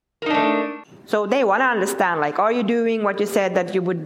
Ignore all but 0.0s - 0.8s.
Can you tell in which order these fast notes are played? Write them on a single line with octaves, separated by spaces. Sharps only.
A#4 D#4 D4 A3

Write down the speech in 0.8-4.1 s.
So they want to understand, like, are you doing what you said that you would